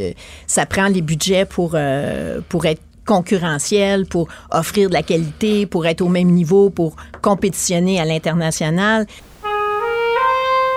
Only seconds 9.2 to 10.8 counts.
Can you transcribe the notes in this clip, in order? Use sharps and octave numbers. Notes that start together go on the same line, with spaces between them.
G#4
A#4
C5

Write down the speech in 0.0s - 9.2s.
Ça prend les budgets pour pour être concurrentiel, pour offrir de la qualité, pour être au même niveau, pour compétitionner à l'international.